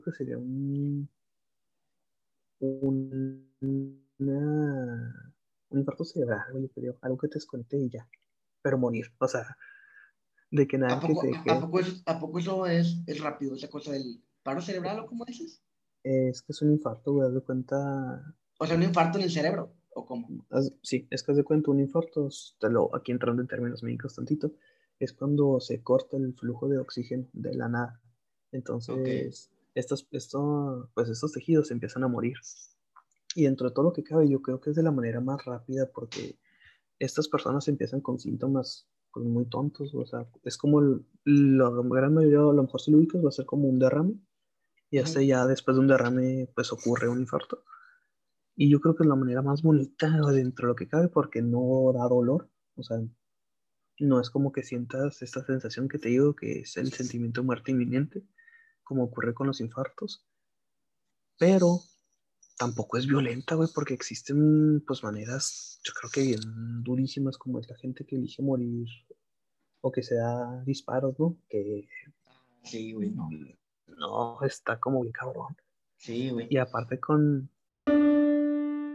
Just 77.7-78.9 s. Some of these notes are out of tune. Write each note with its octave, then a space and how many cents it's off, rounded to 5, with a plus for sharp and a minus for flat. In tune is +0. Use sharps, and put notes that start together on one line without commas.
D4 +0